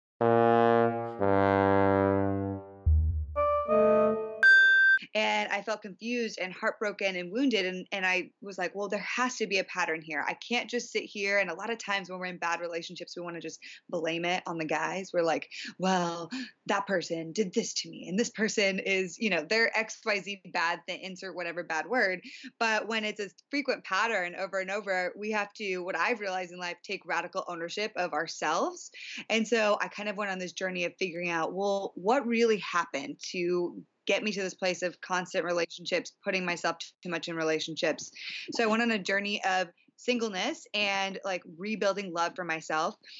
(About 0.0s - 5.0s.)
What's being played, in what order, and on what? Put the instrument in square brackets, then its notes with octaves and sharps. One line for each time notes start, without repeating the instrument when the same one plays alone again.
[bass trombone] A#2
G2
[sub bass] D#2
[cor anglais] D5
[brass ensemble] G1 A3 [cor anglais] D#5
[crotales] G6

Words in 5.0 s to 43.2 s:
And I felt confused and heartbroken and wounded. And, and I was like, well, there has to be a pattern here. I can't just sit here. And a lot of times when we're in bad relationships, we want to just blame it on the guys. We're like, well, that person did this to me. And this person is, you know, they're XYZ bad thing, insert whatever bad word. But when it's a frequent pattern over and over, we have to, what I've realized in life, take radical ownership of ourselves. And so I kind of went on this journey of figuring out, well, what really happened to get me to this place of constant relationships, putting myself too much in relationships. So I went on a journey of singleness and like rebuilding love for myself.